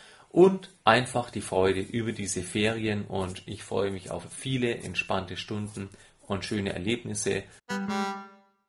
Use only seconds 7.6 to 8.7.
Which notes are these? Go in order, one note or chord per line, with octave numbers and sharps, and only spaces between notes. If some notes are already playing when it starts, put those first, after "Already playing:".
G3 B3
G3 G#3